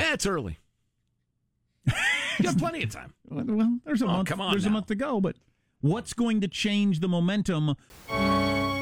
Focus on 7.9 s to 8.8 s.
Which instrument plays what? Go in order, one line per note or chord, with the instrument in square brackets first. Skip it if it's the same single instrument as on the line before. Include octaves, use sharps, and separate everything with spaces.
[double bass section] C2 G2 G3 [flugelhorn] A3 [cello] C#4 [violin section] C#6